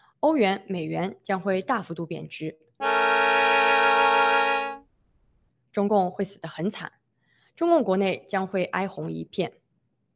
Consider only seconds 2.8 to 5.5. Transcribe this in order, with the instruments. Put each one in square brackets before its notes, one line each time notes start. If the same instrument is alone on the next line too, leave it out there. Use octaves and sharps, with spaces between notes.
[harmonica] A3 C#4 A#4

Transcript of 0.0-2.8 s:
欧元、美元将会大幅度贬值，